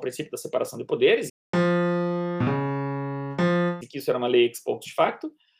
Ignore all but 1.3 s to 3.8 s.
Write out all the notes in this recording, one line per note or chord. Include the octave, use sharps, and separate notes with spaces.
F3
B2
C#3
F3